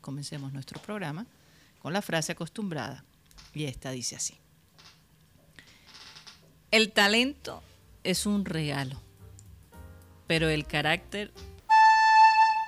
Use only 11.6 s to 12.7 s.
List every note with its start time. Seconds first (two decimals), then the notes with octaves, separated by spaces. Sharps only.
11.70 A5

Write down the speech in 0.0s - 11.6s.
Comencemos nuestro programa con la frase acostumbrada y esta dice así. El talento es un regalo, pero el carácter